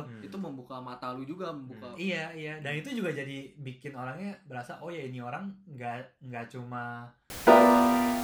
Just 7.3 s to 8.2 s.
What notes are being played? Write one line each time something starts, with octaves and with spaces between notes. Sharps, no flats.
B3 F4 G4 A#4 D5 E5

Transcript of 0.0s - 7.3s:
Hmm. itu membuka mata lu juga membuka Iya iya. Dan itu juga jadi bikin orangnya berasa, oh ya ini orang nggak nggak cuma